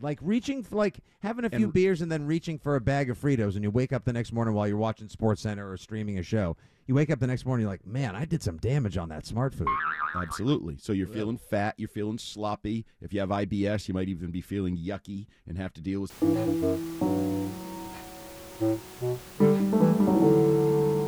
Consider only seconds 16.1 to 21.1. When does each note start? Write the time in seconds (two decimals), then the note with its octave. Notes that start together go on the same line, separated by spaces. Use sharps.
16.22 G2 E3
16.34 A2
16.47 G2
16.61 F#2
17.01 G2 F#3
18.61 A2
19.01 B2
19.40 D3 G3
19.60 G3
19.73 A3
19.80 E3 G3
20.00 G3
20.07 F#3
20.15 E3
20.20 D3 F#3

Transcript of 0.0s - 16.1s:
Like reaching for like having a few And- beers and then reaching for a bag of Fritos, and you wake up the next morning while you're watching SportsCenter or streaming a show. You wake up the next morning, you're like, man, I did some damage on that smart food. Absolutely. So you're feeling fat, you're feeling sloppy. If you have IBS, you might even be feeling yucky and have to deal with